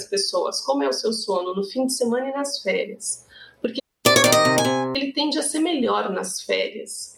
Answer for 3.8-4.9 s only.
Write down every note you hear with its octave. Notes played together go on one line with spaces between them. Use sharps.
C3 D5
C#5
D#3 D5
D#5
C3
G#5
C3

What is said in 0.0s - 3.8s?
pessoas como é o seu sono no fim de semana e nas férias. Porque